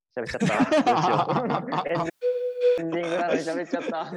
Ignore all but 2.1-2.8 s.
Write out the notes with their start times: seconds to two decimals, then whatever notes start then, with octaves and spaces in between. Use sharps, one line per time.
2.22 B4
2.61 B4